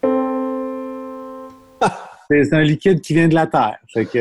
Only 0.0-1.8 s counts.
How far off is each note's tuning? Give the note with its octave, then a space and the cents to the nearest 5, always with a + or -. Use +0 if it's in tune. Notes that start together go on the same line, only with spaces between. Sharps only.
C4 +0 A4 +0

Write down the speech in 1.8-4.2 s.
liquide qui vient de la Terre.